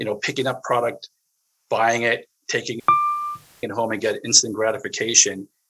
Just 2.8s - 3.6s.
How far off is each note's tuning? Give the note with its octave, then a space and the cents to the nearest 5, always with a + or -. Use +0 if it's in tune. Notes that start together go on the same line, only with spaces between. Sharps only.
D6 +20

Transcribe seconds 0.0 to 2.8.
know, picking up product, buying it, taking